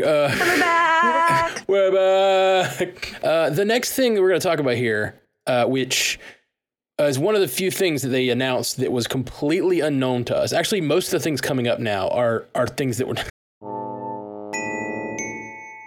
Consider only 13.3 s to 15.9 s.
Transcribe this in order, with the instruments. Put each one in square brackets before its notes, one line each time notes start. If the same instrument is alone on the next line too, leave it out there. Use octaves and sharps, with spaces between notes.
[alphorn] G#2 [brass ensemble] B2 A5
[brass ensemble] A#1 D#2 A2 [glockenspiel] A5 B6 D#7
[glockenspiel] C#7